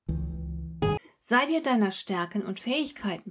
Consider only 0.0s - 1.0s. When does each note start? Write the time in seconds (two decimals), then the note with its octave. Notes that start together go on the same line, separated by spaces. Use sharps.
0.08 C#2 E3
0.82 G#1 G2 D#3 G#4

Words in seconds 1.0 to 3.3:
sei dir deiner Stärken und Fähigkeiten